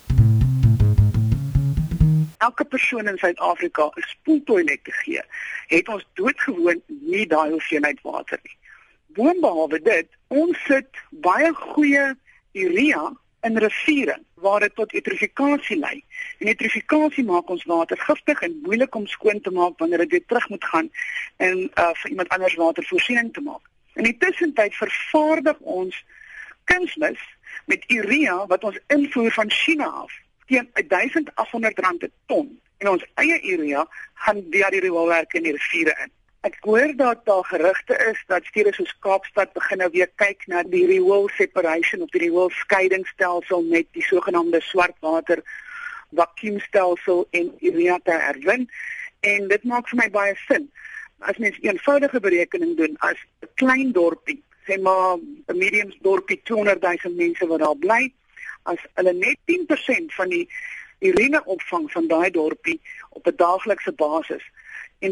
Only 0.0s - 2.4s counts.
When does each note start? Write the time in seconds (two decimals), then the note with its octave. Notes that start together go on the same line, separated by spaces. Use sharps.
0.10 C3
0.18 A2
0.41 C3
0.63 A2
0.80 G#2
0.98 G#2
1.14 A2
1.32 C#3
1.55 C#3
1.77 D#3
1.91 E3
2.00 D#3